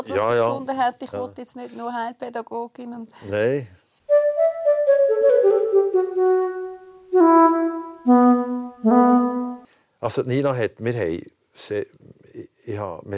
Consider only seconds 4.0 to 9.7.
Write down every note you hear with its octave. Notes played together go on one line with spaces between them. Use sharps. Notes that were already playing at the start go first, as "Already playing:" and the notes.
D5
E5
D5
C#5
A4
C#5
B4
G4
A4
G4
F#4
F#4
F#4
E4
B3
A3
B3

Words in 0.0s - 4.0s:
haben, dass ja, sie ja. gefunden hat, ich ja. wollte jetzt nicht nur Heilpädagogin. Nein.